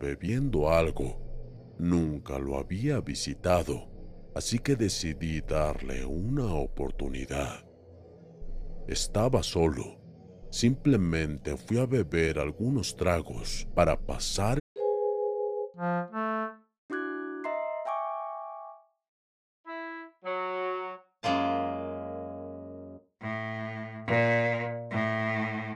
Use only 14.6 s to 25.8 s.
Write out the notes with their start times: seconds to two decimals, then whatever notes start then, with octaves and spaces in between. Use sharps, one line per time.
14.76 G#4 B4 C5 G#5
15.77 F3
16.11 A3
16.90 D4 E4 F#4 D6 F#6 G#6
17.44 D#5 E5 A#5 C6 C7
17.85 E5 G5 G#5 C#6 D6
19.66 E4
20.24 F#3
21.23 F#2 G#3 A#3 F4 A5
23.22 A2
24.07 A#2
24.91 A2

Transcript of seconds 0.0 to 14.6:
bebiendo algo. Nunca lo había visitado, así que decidí darle una oportunidad. Estaba solo. Simplemente fui a beber algunos tragos para pasar